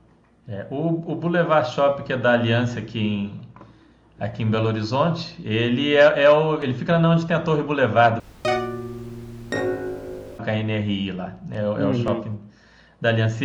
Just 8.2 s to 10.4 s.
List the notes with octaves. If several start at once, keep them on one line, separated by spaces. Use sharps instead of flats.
A#2 F#4 D5 D#5 F#5
G#1 C#4 F#4 A#6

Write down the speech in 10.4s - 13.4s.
do KNRI lá, é, é uhum. o shopping da Aliança.